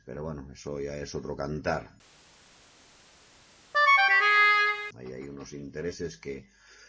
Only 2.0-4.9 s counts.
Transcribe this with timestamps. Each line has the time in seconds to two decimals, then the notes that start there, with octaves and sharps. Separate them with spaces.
3.75 D5
3.86 C#6
3.98 G5
4.09 G4
4.20 G#4